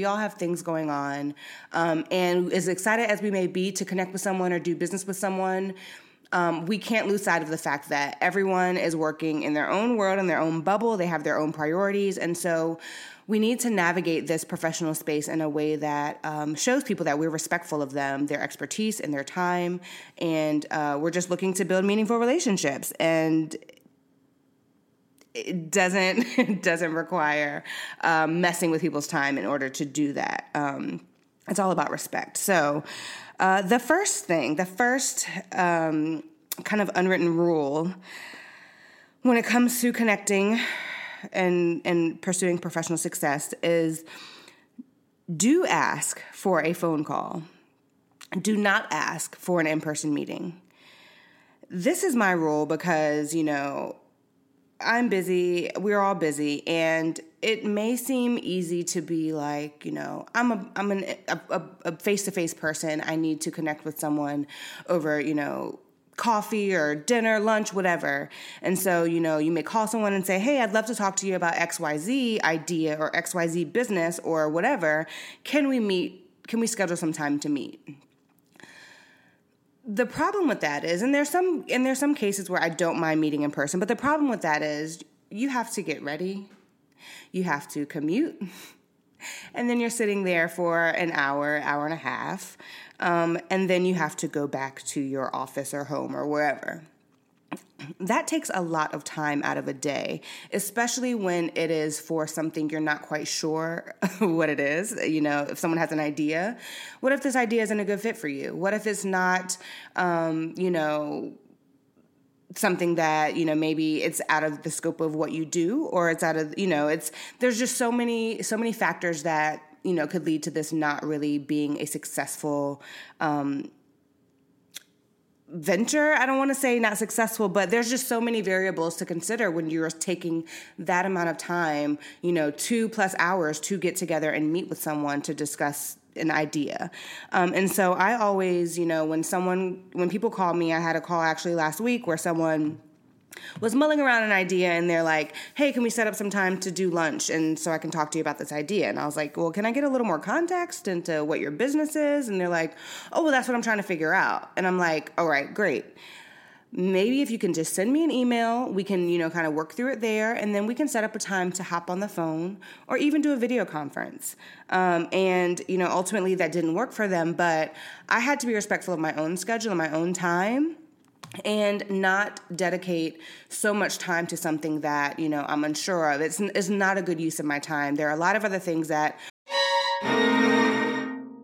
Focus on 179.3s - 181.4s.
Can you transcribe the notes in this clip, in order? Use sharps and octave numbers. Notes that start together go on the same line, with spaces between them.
C#5 A#5 B5
C3 A3 A#3 D#4 A#4 A#6